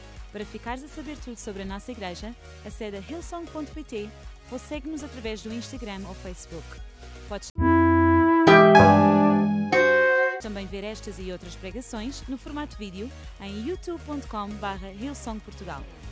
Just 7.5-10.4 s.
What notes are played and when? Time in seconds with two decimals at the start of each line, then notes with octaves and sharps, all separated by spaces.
7.58 F2 C4 E4
8.47 G#2 E3 G#3 G4 E5
8.75 G2 D4 G#5
9.72 F#4 C5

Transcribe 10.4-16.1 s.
também ver estas e outras pregações no formato vídeo em youtube.com.br hillsongportugal.